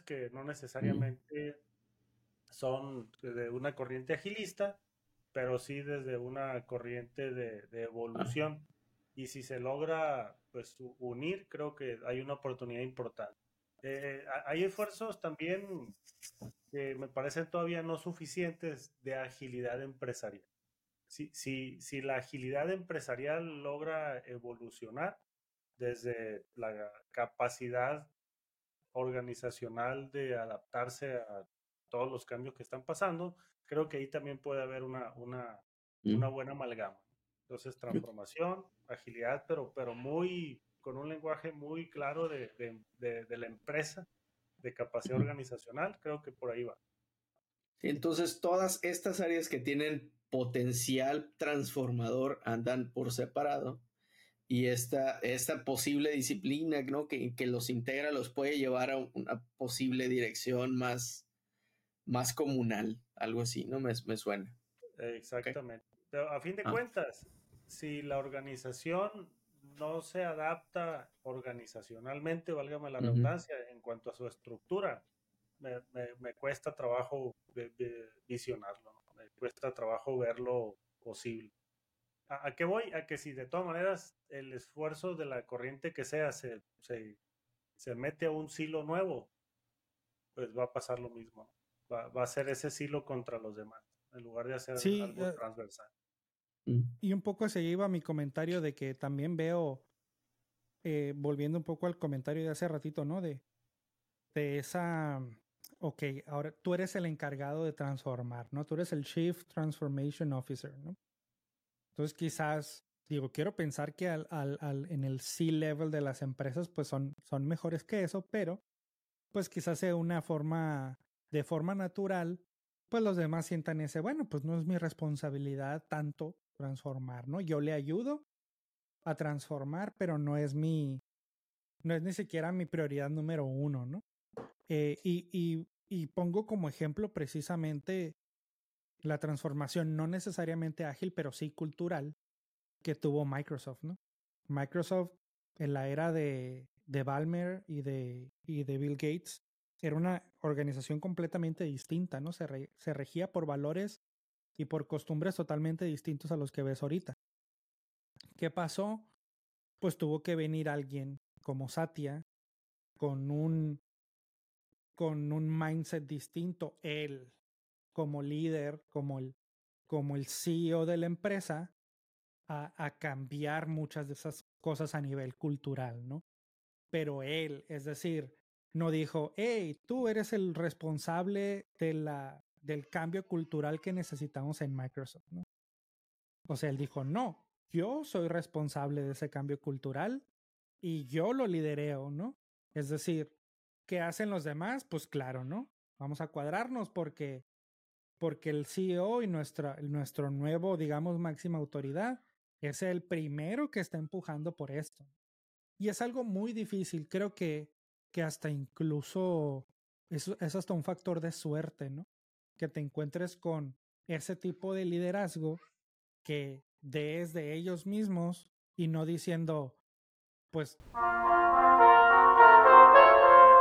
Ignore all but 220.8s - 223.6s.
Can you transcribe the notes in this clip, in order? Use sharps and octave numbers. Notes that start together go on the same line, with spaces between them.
A#3 F4
A#3 C#4 F4
C4 F4
A#3 F4 A#4
C4 F#4
A3 C4 F4 A#4
C4 D#4 F#4 C5
A3 C#4 F4 C#5
A#3 F4 C5